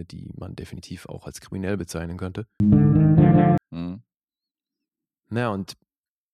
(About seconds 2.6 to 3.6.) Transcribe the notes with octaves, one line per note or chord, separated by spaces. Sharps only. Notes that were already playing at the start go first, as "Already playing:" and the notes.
Already playing: G#2
D3
D#3
G#2 D3 F3
D3 F3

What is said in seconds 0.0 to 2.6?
die man definitiv auch als kriminell bezeichnen könnte.